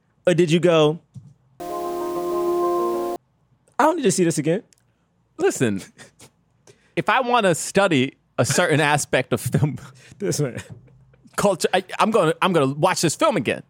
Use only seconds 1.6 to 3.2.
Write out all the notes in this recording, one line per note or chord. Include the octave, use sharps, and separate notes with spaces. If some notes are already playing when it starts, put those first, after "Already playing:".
Already playing: F3 D#4
G#3
C4
D#4
F3
G#3
F4
C5
A#3
C#4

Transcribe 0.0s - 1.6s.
or did you go?